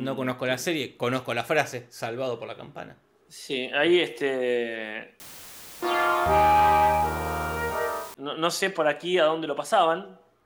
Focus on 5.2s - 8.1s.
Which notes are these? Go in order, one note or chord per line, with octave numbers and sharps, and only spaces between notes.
G#2 B2 A#3 F4
D#2 D#4 G4 G#5
A#1 F2 A#4
G3 A3 D#4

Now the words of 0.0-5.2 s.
No conozco la serie, conozco la frase Salvado por la Campana. Sí, ahí este.